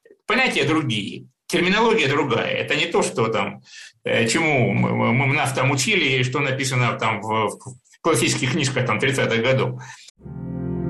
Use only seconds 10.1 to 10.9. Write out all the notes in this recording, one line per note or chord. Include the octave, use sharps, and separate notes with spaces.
D2 C3 F3